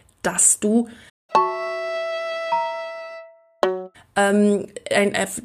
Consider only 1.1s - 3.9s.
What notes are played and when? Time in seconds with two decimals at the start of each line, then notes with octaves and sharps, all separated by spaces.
1.35 F#4 E5 A5 C#6
2.52 A#5
3.63 F#3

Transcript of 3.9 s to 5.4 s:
ähm, ein,